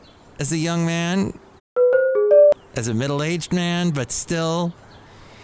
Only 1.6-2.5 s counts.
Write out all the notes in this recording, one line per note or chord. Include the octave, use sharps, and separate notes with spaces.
B4
C5
G#4
D5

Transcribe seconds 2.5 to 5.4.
as a middle aged man, but still,